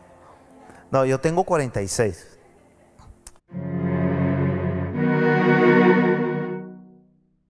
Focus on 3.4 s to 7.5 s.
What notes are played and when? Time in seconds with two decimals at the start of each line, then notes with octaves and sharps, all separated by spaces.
3.51 F#2 C#3 F3
4.95 D#3 F#3 B3 F#4 A#4